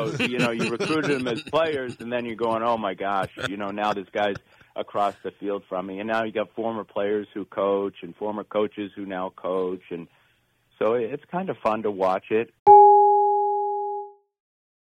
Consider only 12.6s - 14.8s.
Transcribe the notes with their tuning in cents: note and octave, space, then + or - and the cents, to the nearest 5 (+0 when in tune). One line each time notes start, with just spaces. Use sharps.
G4 +45 G#5 +0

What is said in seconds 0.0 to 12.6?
So you know you recruited them as players, and then you're going, oh my gosh, you know now this guy's across the field from me, and now you got former players who coach and former coaches who now coach, and so it's kind of fun to watch it.